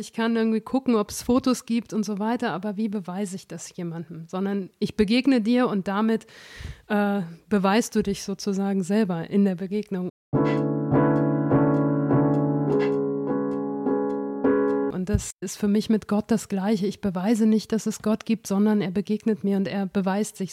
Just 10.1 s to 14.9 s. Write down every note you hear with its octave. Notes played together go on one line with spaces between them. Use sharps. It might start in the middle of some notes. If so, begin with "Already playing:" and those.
D3 A3 C#4 E4 B4
D3 A3 C#4 E4 B4
D3 A3 C#4 E4 B4
D3 A3 C#4 E4 B4
G#3 C#4 G#4 B4
G#3 C#4 G#4 B4
G#3 C#4 G#4 B4
G#3 C#4 G#4 B4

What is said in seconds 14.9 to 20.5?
Und das ist für mich mit Gott das Gleiche. Ich beweise nicht, dass es Gott gibt, sondern er begegnet mir und er beweist sich